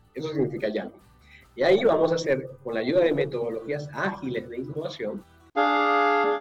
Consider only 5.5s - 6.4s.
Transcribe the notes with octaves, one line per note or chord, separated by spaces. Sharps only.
D4 G#4 F5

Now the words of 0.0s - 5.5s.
Eso significa jamming. Y ahí vamos a hacer, con la ayuda de metodologías ágiles de innovación,